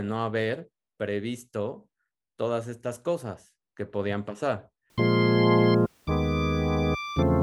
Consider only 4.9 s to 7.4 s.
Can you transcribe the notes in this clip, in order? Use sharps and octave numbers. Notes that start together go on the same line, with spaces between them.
A#2 F3 G#3 C6
D#2 D#3 G#3 B3 D6
E2 C#3 F3 A3 C4